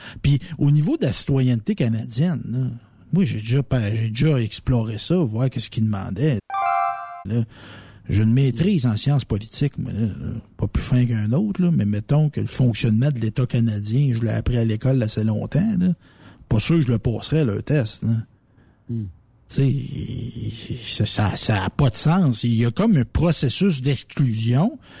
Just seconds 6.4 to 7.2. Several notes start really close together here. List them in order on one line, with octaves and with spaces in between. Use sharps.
G5 D6 C6 F5 E6